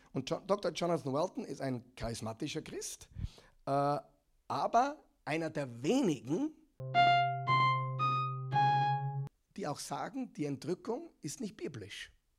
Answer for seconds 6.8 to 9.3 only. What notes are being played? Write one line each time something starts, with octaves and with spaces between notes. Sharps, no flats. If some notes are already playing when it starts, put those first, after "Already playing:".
Already playing: C3
F5
C3 C6
D#6
C#3 G#5